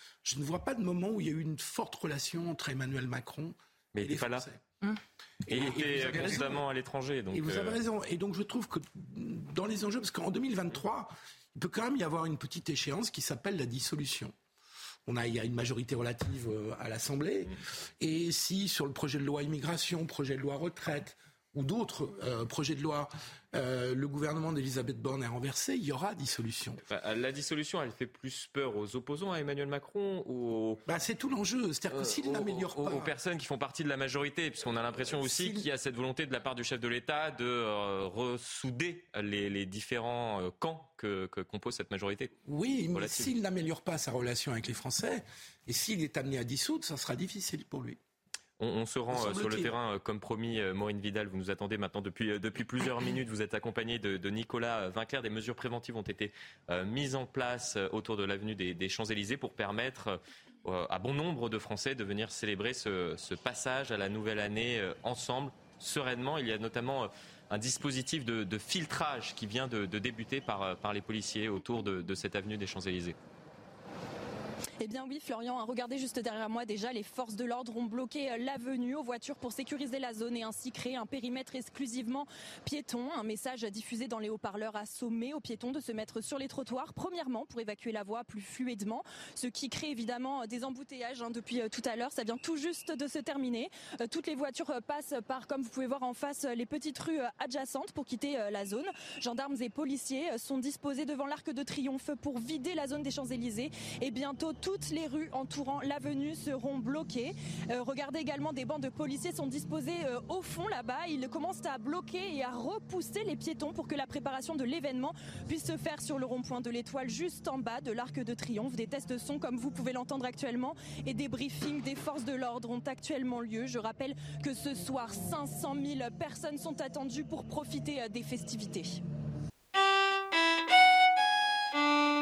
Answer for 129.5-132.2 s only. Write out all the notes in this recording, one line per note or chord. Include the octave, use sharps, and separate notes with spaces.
G4
E4
F#5
G#5
D4